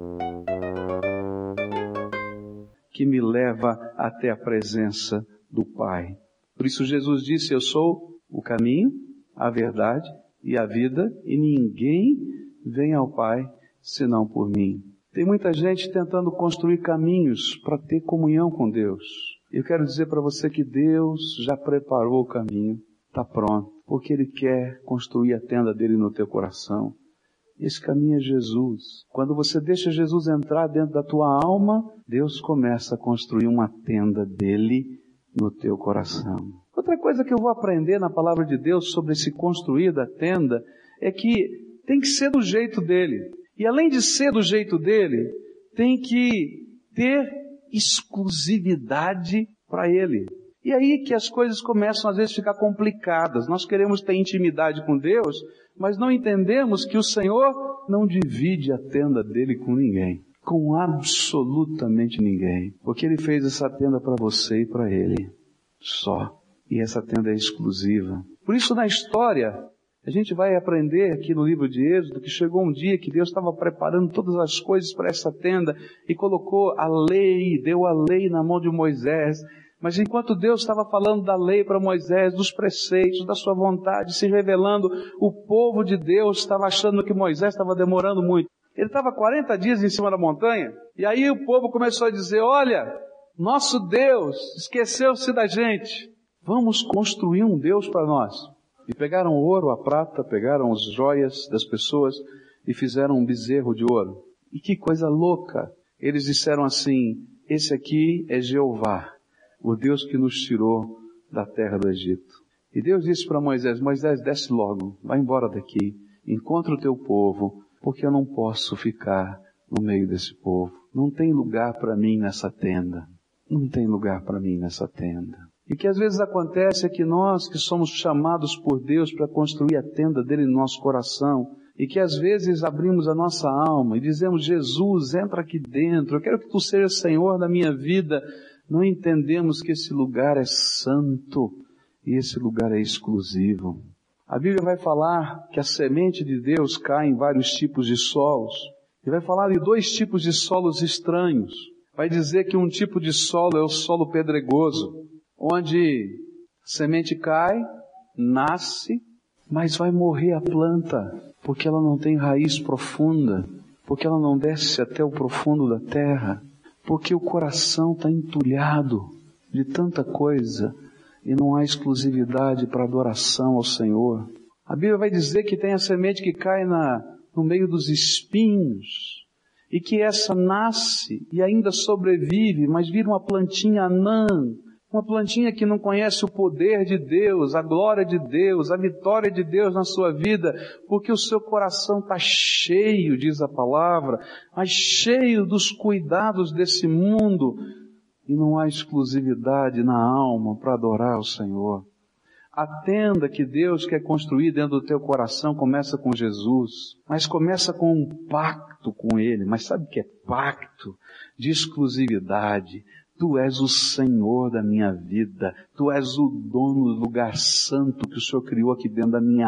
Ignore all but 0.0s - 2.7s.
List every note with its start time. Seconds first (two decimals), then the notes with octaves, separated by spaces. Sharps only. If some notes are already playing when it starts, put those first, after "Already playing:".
Already playing: F2
0.20 F#5
0.48 F#2 E5
0.62 D#5
0.76 B4
0.89 C#5
1.03 G2 D5
1.57 G#2 D5
1.71 A4
1.76 G#4
1.95 C#5
2.12 G#2 C5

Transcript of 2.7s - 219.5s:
que me leva até a presença do Pai. Por isso Jesus disse, eu sou o caminho, a verdade e a vida, e ninguém vem ao Pai senão por mim. Tem muita gente tentando construir caminhos para ter comunhão com Deus. Eu quero dizer para você que Deus já preparou o caminho, está pronto porque Ele quer construir a tenda dele no teu coração. Esse caminho é Jesus. Quando você deixa Jesus entrar dentro da tua alma, Deus começa a construir uma tenda dele no teu coração. Outra coisa que eu vou aprender na palavra de Deus sobre esse construir da tenda é que tem que ser do jeito dele. E além de ser do jeito dele, tem que ter exclusividade para ele. E aí que as coisas começam às vezes a ficar complicadas. Nós queremos ter intimidade com Deus, mas não entendemos que o Senhor não divide a tenda dele com ninguém. Com absolutamente ninguém. Porque Ele fez essa tenda para você e para Ele. Só. E essa tenda é exclusiva. Por isso na história, a gente vai aprender aqui no livro de Êxodo que chegou um dia que Deus estava preparando todas as coisas para essa tenda e colocou a lei, deu a lei na mão de Moisés mas enquanto Deus estava falando da lei para Moisés, dos preceitos, da sua vontade, se revelando, o povo de Deus estava achando que Moisés estava demorando muito. Ele estava 40 dias em cima da montanha, e aí o povo começou a dizer, olha, nosso Deus esqueceu-se da gente. Vamos construir um Deus para nós. E pegaram ouro, a prata, pegaram as joias das pessoas e fizeram um bezerro de ouro. E que coisa louca! Eles disseram assim, esse aqui é Jeová, o Deus que nos tirou da terra do Egito. E Deus disse para Moisés, Moisés, desce logo, vai embora daqui, encontra o teu povo, porque eu não posso ficar no meio desse povo. Não tem lugar para mim nessa tenda. Não tem lugar para mim nessa tenda. E que às vezes acontece é que nós que somos chamados por Deus para construir a tenda dele no nosso coração, e que às vezes abrimos a nossa alma e dizemos, Jesus, entra aqui dentro, eu quero que tu sejas Senhor da minha vida, não entendemos que esse lugar é santo e esse lugar é exclusivo. A Bíblia vai falar que a semente de Deus cai em vários tipos de solos. E vai falar de dois tipos de solos estranhos. Vai dizer que um tipo de solo é o solo pedregoso, onde a semente cai, nasce, mas vai morrer a planta, porque ela não tem raiz profunda, porque ela não desce até o profundo da terra porque o coração está entulhado de tanta coisa e não há exclusividade para adoração ao Senhor. A Bíblia vai dizer que tem a semente que cai na, no meio dos espinhos e que essa nasce e ainda sobrevive, mas vira uma plantinha anã, Uma plantinha que não conhece o poder de Deus, a glória de Deus, a vitória de Deus na sua vida, porque o seu coração está cheio, diz a palavra, mas cheio dos cuidados desse mundo, e não há exclusividade na alma para adorar o Senhor. A tenda que Deus quer construir dentro do teu coração começa com Jesus, mas começa com um pacto com Ele. Mas sabe o que é pacto? De exclusividade, Tu és o Senhor da minha vida. Tu és o dono do lugar santo que o Senhor criou aqui dentro da minha